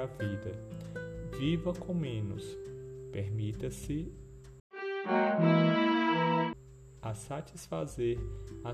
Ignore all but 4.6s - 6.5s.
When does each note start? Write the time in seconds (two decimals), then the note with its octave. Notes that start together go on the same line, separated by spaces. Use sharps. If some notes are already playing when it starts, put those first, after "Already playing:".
4.75 G4
5.06 F#3 G#3 A#3 G5
5.38 E3 A#3 E4
5.75 B6
6.11 E3 A#5